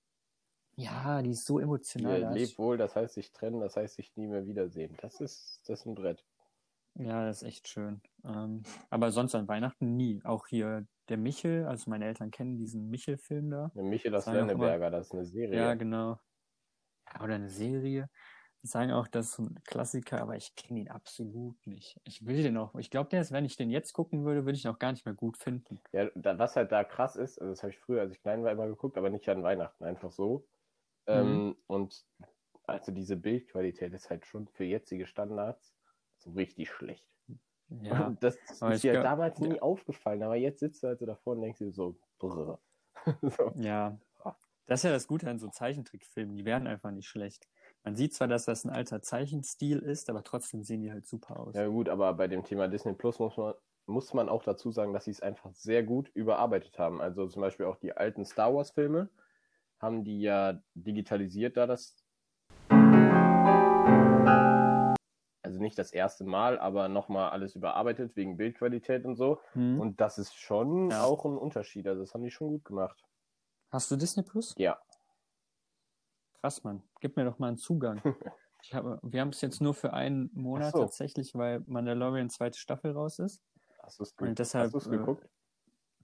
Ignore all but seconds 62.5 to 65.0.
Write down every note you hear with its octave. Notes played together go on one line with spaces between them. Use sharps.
A2 C#3 E3 F3 A3 C#4
D#4 E4 F#4 G#4 D#5
F3 F#4 G5
D#4 G4 D5 G#5 B5
E2 A2 C3 D4
E5 G5 G#5 D#6 F6 F#6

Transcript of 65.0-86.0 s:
also nicht das erste Mal, aber nochmal alles überarbeitet wegen Bildqualität und so. Hm. Und das ist schon ja. auch ein Unterschied. Also das haben die schon gut gemacht. Hast du Disney Plus? Ja. Krass, Mann. Gib mir doch mal einen Zugang. Ich habe, wir haben es jetzt nur für einen Monat so. tatsächlich, weil Mandalorian zweite Staffel raus ist. Hast du es Und deshalb, hast du's äh, geguckt?